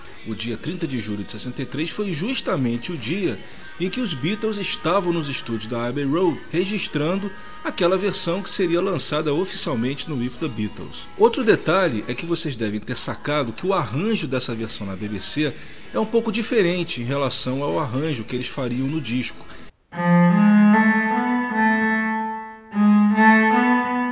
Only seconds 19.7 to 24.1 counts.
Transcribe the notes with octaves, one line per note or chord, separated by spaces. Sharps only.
F3
G#3
A3
B3
A3
G#3
A3
B3